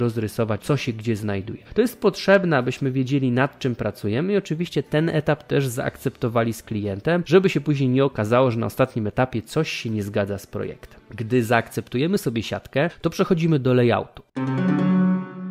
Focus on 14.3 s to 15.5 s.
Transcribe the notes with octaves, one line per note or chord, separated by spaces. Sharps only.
C3
C3
F#3
D3
F#3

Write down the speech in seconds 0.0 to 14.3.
rozrysować, co się gdzie znajduje. To jest potrzebne, abyśmy wiedzieli nad czym pracujemy i oczywiście ten etap też zaakceptowali z klientem, żeby się później nie okazało, że na ostatnim etapie coś się nie zgadza z projektem. Gdy zaakceptujemy sobie siatkę, to przechodzimy do layoutu.